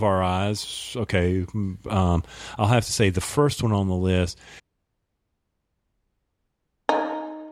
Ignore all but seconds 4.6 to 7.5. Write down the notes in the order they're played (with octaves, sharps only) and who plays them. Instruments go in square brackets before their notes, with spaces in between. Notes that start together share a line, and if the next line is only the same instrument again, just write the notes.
[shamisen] D#4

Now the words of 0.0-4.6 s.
our eyes. Okay, um, I'll have to say the first one on the list,